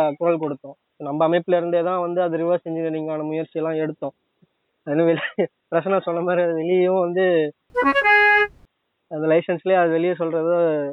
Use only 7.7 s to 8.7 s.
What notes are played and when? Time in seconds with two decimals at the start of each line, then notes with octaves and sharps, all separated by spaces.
7.75 B4
7.84 C#4
7.94 C#5
8.03 G#4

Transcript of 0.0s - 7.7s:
குரல் கொடுத்தோம். நம்ம அமைப்புல இருந்தே தான் வந்து அது ரிவர்ஸ் இன்ஜினியரிங்கான முயற்சி எல்லாம் எடுத்தோம். அது வெளியே பிரச்சனை சொன்ன மாதிரி அது வெளியும் வந்து